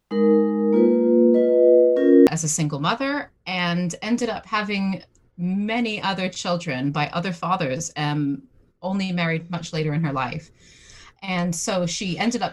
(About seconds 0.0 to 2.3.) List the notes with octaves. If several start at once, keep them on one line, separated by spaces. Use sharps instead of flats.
G#3 D#4 A#4
A#3 F4 B4
F4 B4 D#5
C#4 F4 A#4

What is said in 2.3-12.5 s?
as a single mother and ended up having many other children by other fathers, um, only married much later in her life. And so she ended up